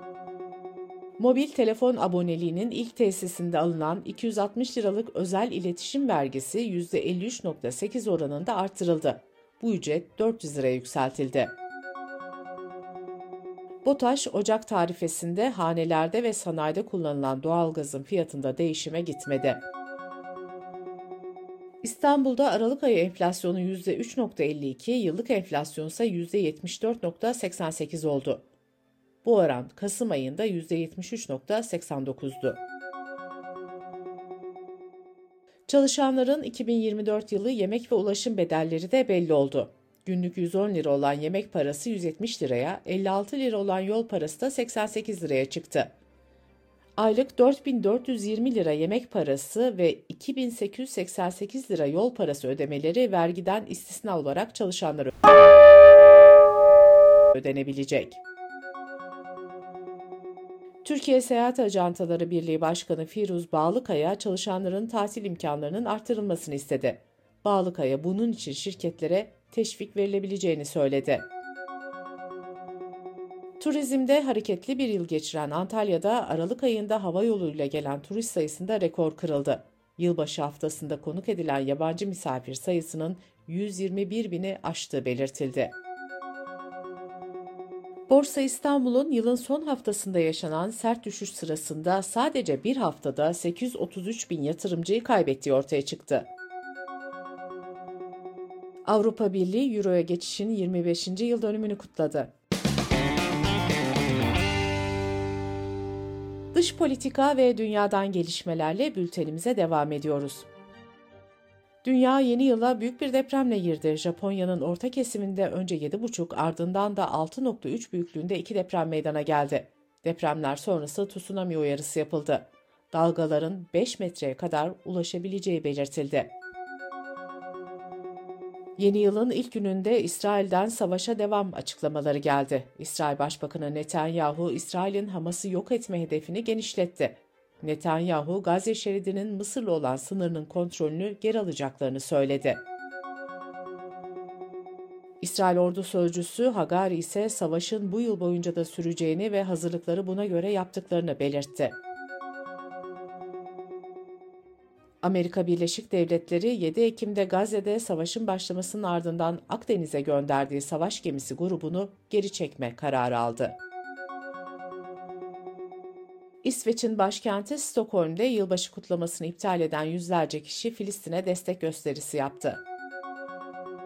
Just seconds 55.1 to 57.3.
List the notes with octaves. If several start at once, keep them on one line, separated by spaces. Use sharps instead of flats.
G#4 D5